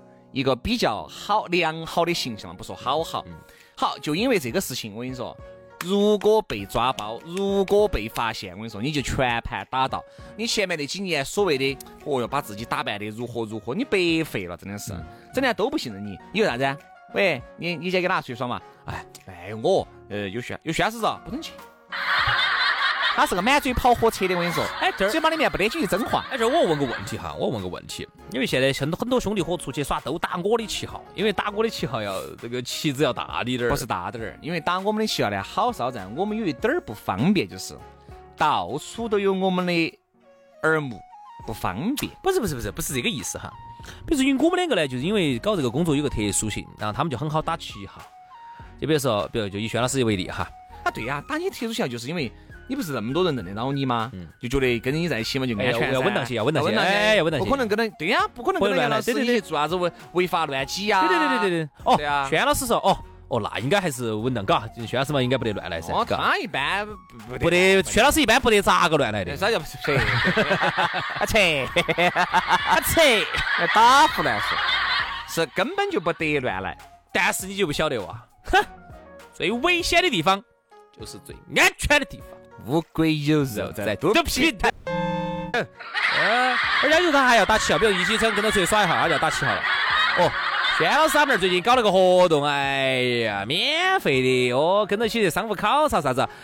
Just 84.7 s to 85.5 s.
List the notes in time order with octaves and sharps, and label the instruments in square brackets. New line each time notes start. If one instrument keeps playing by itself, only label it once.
[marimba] E3 F#3 [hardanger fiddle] D#4 A5 [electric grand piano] C5